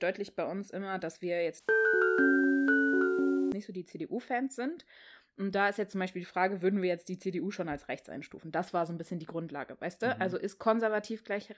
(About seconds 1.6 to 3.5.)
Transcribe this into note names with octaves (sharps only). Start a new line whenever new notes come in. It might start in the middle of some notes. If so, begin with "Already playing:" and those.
A4 G6
F#6
F#4
F6
C#4 G6
C#4
A4 F#6
F#4
F6
C#4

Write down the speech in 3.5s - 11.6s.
nicht so die CDU-Fans sind. Und da ist jetzt zum Beispiel die Frage, würden wir jetzt die CDU schon als rechts einstufen? Das war so ein bisschen die Grundlage, weißt du? Mhm. Also ist konservativ gleich